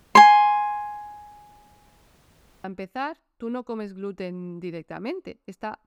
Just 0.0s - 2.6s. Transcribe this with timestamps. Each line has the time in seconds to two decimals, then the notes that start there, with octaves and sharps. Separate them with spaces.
0.15 G#5 C6